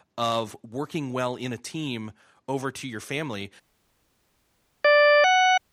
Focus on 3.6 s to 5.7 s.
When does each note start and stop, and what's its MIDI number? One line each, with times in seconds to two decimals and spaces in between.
4.84 5.24 74
5.24 5.57 78